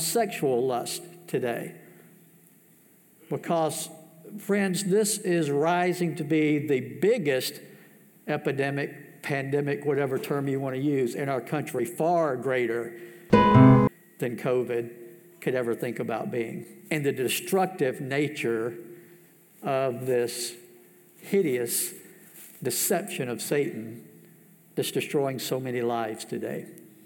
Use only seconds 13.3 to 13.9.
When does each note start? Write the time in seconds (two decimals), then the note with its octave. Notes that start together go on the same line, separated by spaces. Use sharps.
13.33 G#3 B4
13.54 C3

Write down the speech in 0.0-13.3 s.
sexual lust today. Because friends, this is rising to be the biggest epidemic, pandemic, whatever term you want to use, in our country, far greater